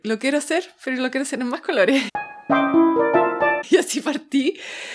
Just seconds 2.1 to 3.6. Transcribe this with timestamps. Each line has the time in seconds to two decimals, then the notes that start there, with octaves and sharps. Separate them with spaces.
2.15 G#5
2.50 C#4 D#5 E5 G5 C6 D6
2.74 E4
2.96 A#4 D5
3.14 F4 E5 A5
3.41 D5 A5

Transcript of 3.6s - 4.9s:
Y así partí